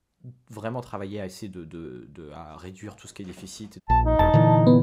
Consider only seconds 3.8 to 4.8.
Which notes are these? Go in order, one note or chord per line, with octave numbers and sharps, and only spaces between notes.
A#1 A5
D#4
E1 A5
A#2 D3 E3
B3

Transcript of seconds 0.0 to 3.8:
vraiment travaillé à essayer de, de- de- à réduire tout ce qui est déficit et